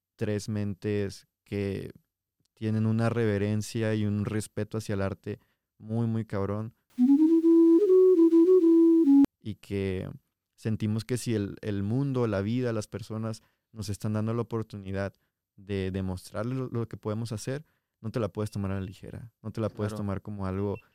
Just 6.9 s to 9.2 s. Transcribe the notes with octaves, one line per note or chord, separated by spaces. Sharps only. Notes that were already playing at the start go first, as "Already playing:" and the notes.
B3
C#4
D#4
E4
E4
G#4
F#4
E4
E4
F#4
E4
C#4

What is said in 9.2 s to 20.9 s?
y que sentimos que si el, el mundo, la vida, las personas nos están dando la oportunidad de demostrarles lo, que podemos hacer, no te la puedes tomar a la ligera, no te la puedes tomar como algo